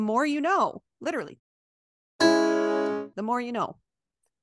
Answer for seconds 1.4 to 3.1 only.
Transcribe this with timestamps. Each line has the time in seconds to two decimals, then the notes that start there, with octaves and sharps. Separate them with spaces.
2.21 G#3 C#4 E4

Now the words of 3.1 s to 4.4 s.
the more you know.